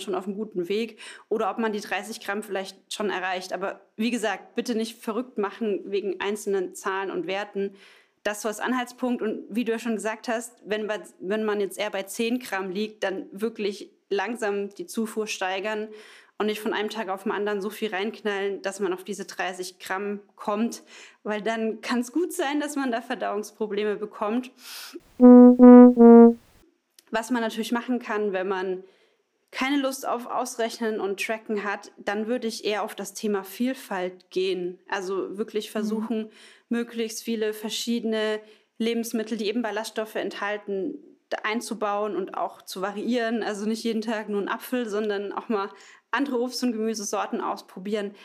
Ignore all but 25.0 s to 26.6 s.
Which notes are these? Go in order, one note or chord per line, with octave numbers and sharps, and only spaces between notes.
B3
B3
A#3